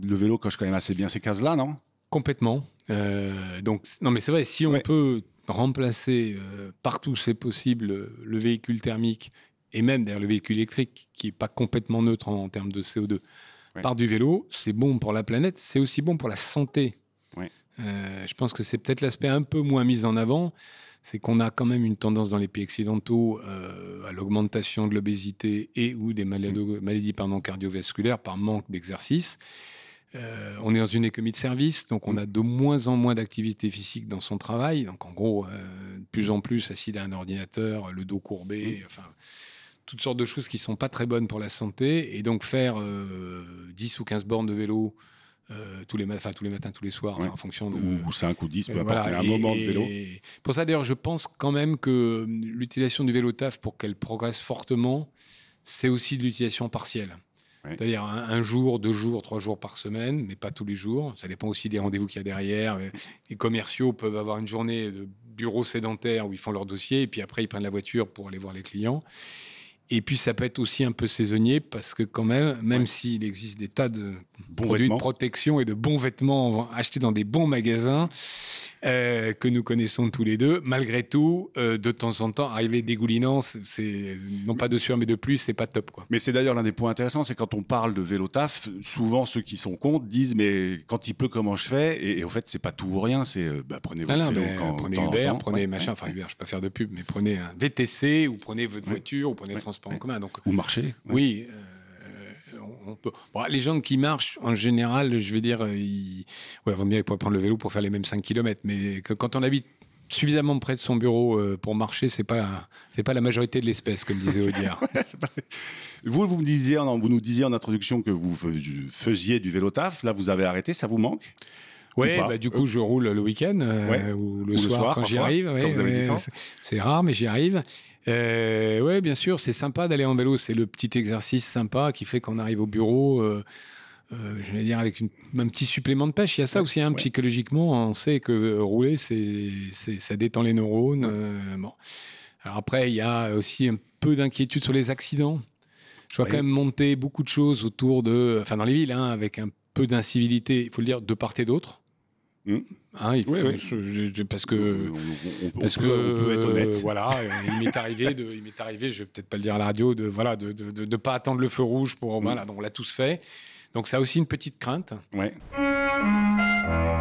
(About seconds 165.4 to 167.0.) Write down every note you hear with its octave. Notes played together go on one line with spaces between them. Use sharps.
C#4
G#3
F5
E2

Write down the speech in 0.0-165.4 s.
Le vélo coche quand même assez bien ces cases-là, non? Complètement. Euh, donc, non, mais c'est vrai, si on Ouais. peut remplacer euh, partout c'est possible le véhicule thermique et même d'ailleurs le véhicule électrique qui est pas complètement neutre en, en termes de CO2 Ouais. par du vélo, c'est bon pour la planète, c'est aussi bon pour la santé. Ouais. Euh, je pense que c'est peut-être l'aspect un peu moins mis en avant, c'est qu'on a quand même une tendance dans les pays occidentaux euh, à l'augmentation de l'obésité et ou des maladies, maladies pardon, cardiovasculaires par manque d'exercice. Euh, on est dans une économie de service, donc on a de moins en moins d'activité physique dans son travail. Donc en gros, euh, de plus en plus assis à un ordinateur, le dos courbé, enfin toutes sortes de choses qui sont pas très bonnes pour la santé. Et donc faire euh, 10 ou 15 bornes de vélo euh, tous les matins, enfin, tous les matins, tous les soirs, Ouais. en fonction de, Ou 5 ou 10, peu euh, importe, voilà, mais un et- moment de vélo. Pour ça, d'ailleurs, je pense quand même que l'utilisation du vélo taf, pour qu'elle progresse fortement, c'est aussi de l'utilisation partielle. Ouais. C'est-à-dire un, un jour, deux jours, trois jours par semaine, mais pas tous les jours. Ça dépend aussi des rendez-vous qu'il y a derrière. Euh, Les commerciaux peuvent avoir une journée de bureau sédentaire où ils font leur dossier et puis après ils prennent la voiture pour aller voir les clients. Et puis ça peut être aussi un peu saisonnier parce que quand même, même Ouais. s'il existe des tas de Bons produits vêtements. de protection et de bons vêtements achetés dans des bons magasins euh, que nous connaissons tous les deux. Malgré tout, euh, de temps en temps, arriver dégoulinant, c'est- non pas de sur mais de plus, c'est pas top quoi. Mais c'est d'ailleurs l'un des points intéressants, c'est quand on parle de vélo taf, souvent ceux qui sont contre disent mais quand il pleut comment je fais? Et, et au fait c'est pas tout ou rien, c'est euh, bah, prenez votre Ah non, vélo quand prenez Uber, temps. prenez Ouais, machin, ouais, enfin. Uber, je peux pas faire de pub, mais prenez un VTC ou prenez votre Ouais. voiture ou prenez le transport en commun. Donc ou marcher. oui, euh, on peut. Bon, les gens qui marchent, en général, je vais dire, euh, ils... ouais, vaut mieux ils pourraient prendre le vélo pour faire les mêmes 5 km, mais que quand on habite suffisamment près de son bureau euh, pour marcher, c'est pas la, c'est pas la majorité de l'espèce, comme disait Audiard. Vous, vous me disiez, vous nous disiez en introduction que vous fais- faisiez du vélo taf. Là, vous avez arrêté. Ça vous manque Ouais, bah, du coup, je roule le week-end euh, Ouais. ou le Ou le soir, quand j'y arrive. ouais, ouais, C'est rare, mais j'y arrive. Euh, ouais, bien sûr, c'est sympa d'aller en vélo. C'est le petit exercice sympa qui fait qu'on arrive au bureau. Euh, euh, je vais dire avec une- un petit supplément de pêche. Il y a ça aussi, hein, ouais. psychologiquement, on sait que euh, rouler, c'est, ça détend les neurones. euh, bon. Alors après, il y a aussi un peu d'inquiétude sur les accidents. Je vois quand même monter beaucoup de choses autour de, enfin dans les villes, hein, avec un peu d'incivilité. Il faut le dire de part et d'autre. Hein, il faut- Oui, oui. je- je- parce que on, on- on parce peut, que on peut être honnête. euh, voilà, il m'est arrivé de, il m'est arrivé, je vais peut-être pas le dire à la radio, de voilà, de de, de, de pas attendre le feu rouge pour voilà, donc on l'a tous fait. Donc ça a aussi une petite crainte Ouais.